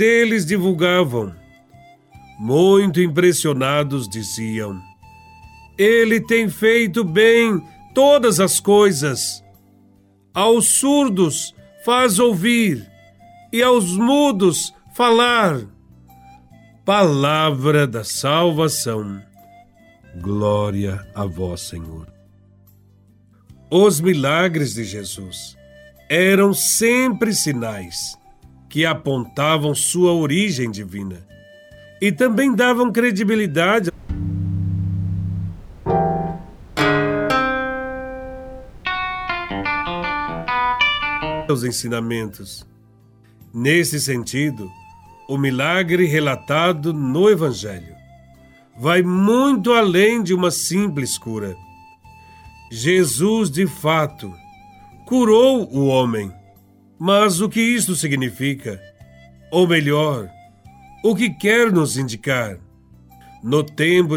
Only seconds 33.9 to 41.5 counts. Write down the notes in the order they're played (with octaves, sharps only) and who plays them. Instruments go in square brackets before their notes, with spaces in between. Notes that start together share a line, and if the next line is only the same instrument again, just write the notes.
[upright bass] E2 G2
[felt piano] E2 F#3 G4 A#4 E5 G5
[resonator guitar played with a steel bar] G#2 D3 G#3
C4
[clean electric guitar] F#4
F4
G2
D4
F3
D4
E2
B3
D5
D4
D#3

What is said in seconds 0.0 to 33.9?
eles divulgavam. Muito impressionados diziam: Ele tem feito bem todas as coisas. Aos surdos faz ouvir e aos mudos falar. Palavra da salvação. Glória a vós, Senhor. Os milagres de Jesus eram sempre sinais que apontavam sua origem divina e também davam credibilidade